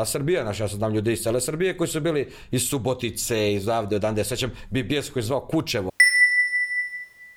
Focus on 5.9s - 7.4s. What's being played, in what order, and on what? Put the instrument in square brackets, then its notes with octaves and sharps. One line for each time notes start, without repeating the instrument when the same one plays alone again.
[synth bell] B6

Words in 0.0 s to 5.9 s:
Srbija, znaš, ja sad znam ljude iz cele Srbije koji su bili iz Subotice, iz Avde, odande, sećam BBS koji je zvao Kučevo,